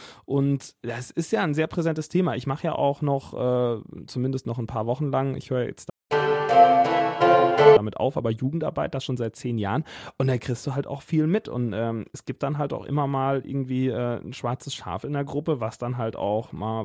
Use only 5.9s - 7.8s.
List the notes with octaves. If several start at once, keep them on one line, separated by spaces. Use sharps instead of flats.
D3 G3 D4 G4
A#2 F3 C4
E3 A3 E4
A2 F3 C4 F4
D3 A3 D4 A4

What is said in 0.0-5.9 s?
und das ist ja ein sehr präsentes Thema. Ich mache ja auch noch, äh, zumindest noch ein paar Wochen lang, ich höre jetzt